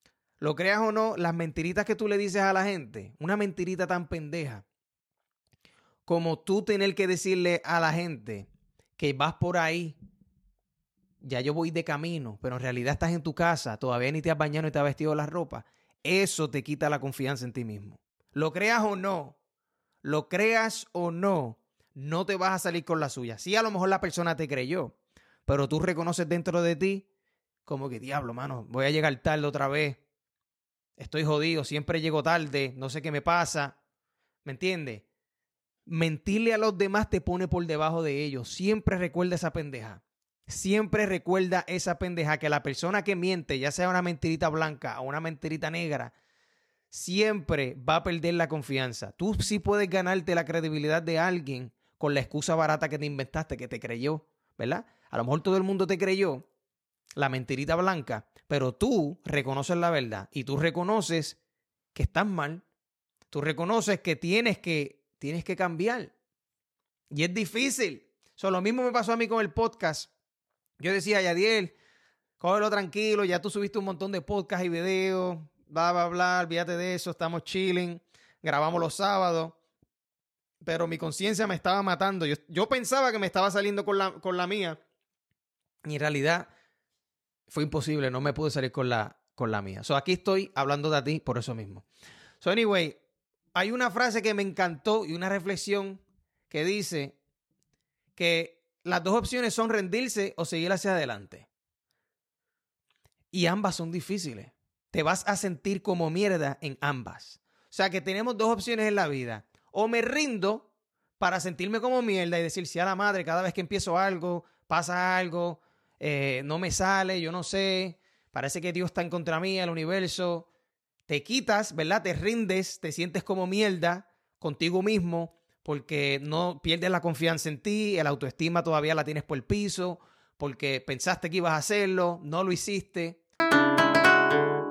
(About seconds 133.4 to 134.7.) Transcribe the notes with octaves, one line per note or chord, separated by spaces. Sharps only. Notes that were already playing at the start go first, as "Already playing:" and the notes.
Already playing: E4
C#3 D4
G#3 E4
E4
G#3 F#4
D3